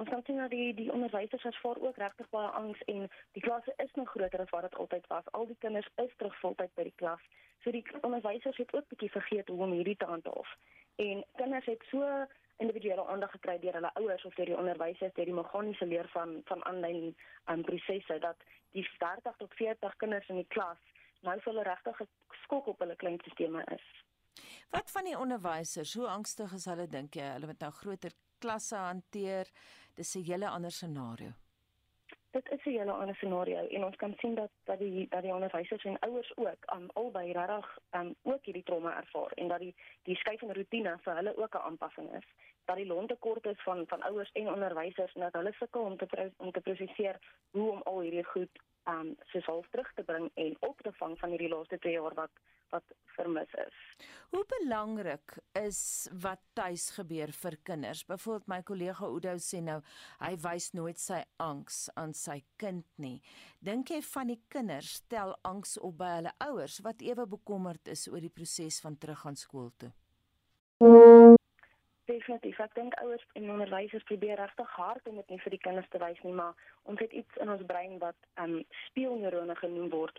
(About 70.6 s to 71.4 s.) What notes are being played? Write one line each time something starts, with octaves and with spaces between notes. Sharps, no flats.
A#3